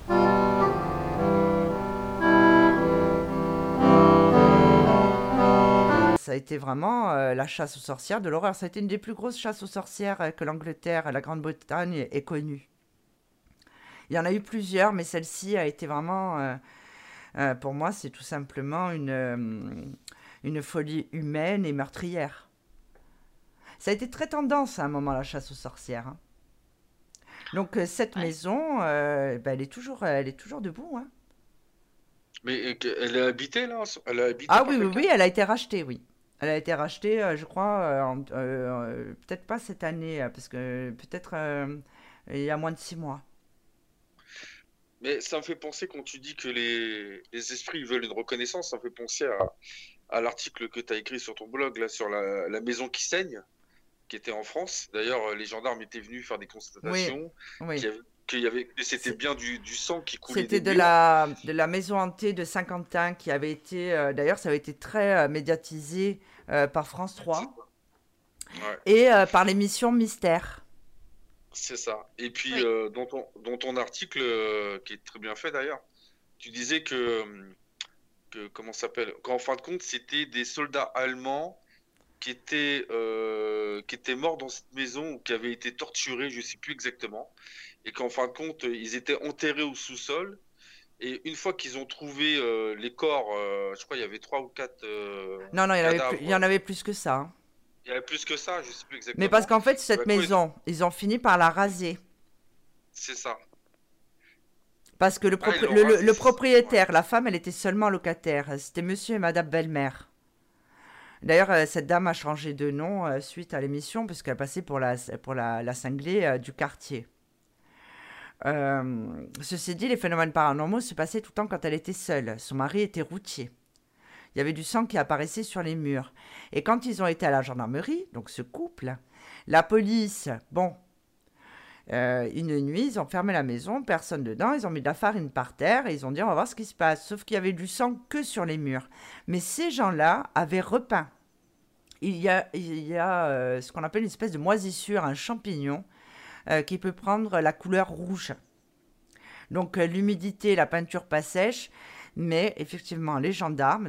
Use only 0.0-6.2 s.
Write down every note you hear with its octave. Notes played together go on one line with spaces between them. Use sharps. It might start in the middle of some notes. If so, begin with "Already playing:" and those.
B2 G3 F4
E2 D3 F3 G4
G2 E3 G3
B2 G3
B2 G3 E4
F2 E3 G3
F2 E3 G3
G2 E3 G3 C4
E2 D3 G3 B3
B2 G3 A3
B3
C4
B2 G3 B3
A2 F3 D4